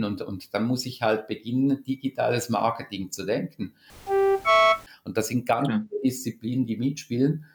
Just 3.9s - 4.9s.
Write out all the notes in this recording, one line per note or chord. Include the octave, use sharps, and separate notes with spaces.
G4
E5 C#6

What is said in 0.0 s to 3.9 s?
Und, und dann muss ich halt beginnen, digitales Marketing zu denken.